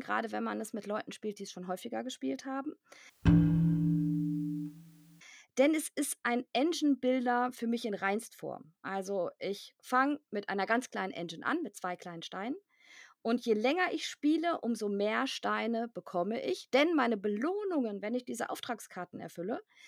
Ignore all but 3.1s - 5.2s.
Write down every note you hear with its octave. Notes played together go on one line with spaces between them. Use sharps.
E3 D4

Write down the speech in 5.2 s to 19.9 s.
Denn es ist ein Engine-Builder für mich in Reinstform. Also ich fange mit einer ganz kleinen Engine an, mit zwei kleinen Steinen. Und je länger ich spiele, umso mehr Steine bekomme ich. Denn meine Belohnungen, wenn ich diese Auftragskarten erfülle,